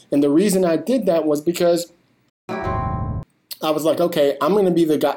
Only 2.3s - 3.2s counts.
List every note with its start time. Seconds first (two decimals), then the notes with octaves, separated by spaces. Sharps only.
2.49 F#3 E4 G4
2.64 D#1 G#1 D#2 F#3 C4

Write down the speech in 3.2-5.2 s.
I was like, okay, I'm gonna be the guy.